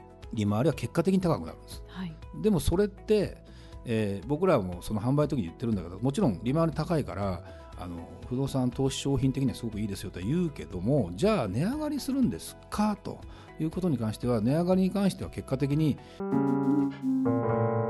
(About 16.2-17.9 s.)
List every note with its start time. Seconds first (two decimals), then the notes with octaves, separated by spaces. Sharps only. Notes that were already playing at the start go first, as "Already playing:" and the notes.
Already playing: G3
16.31 C#3 A#3
16.47 B3
16.63 C4
16.71 D4
16.79 C#4
17.02 C4
17.25 A#2
17.43 A2
17.49 A#2